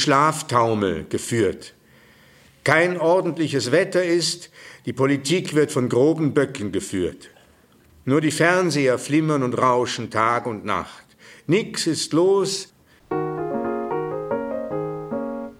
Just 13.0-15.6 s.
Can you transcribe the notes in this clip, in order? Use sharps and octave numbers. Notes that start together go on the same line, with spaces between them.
D#3 F#4 A#4
F4 G#4
A#3 C#4
F4 G#4
D#3 F#4 A#4
G#4 C5
A#3 C#4 A#4 C#5
C5 D#5
D#3 G#4 C5
A#3 C#4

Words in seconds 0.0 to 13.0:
Schlaftaumel geführt. Kein ordentliches Wetter ist, die Politik wird von groben Böcken geführt. Nur die Fernseher flimmern und rauschen Tag und Nacht. Nix ist los,